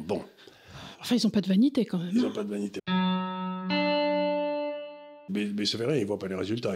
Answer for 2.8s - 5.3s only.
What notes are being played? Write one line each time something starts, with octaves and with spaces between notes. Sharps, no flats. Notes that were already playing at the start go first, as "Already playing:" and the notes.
F#3
D4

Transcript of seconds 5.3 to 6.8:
Mais, mais c'est vrai, ils ne voient pas les résultats.